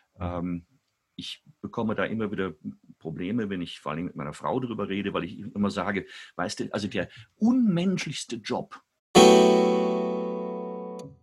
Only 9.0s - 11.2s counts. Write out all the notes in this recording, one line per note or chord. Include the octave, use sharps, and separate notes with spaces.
F#3 A3 B3 E4 F#4 G4